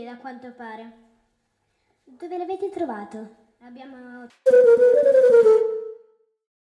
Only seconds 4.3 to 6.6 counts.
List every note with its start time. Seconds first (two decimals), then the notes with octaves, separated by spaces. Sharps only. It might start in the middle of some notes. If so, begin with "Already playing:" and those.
4.46 C5
4.52 B4
4.65 A#4
4.78 B4
4.95 D5
5.04 C#5
5.13 C5
5.22 B4
5.31 A#4
5.44 A4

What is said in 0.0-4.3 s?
da quanto pare. Dove l'avete trovato? L'abbiamo